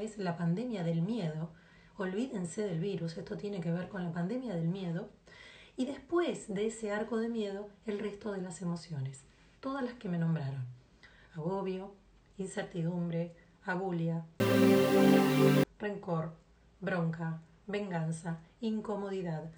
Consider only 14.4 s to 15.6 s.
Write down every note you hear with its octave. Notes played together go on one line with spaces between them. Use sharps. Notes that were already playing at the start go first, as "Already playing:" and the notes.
Already playing: A2 G3 C4 G4
D3 G3 C4 G4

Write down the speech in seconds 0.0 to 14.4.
es la pandemia del miedo. Olvídense del virus, esto tiene que ver con la pandemia del miedo. Y después de ese arco de miedo, el resto de las emociones, todas las que me nombraron. Agobio, incertidumbre, agulia,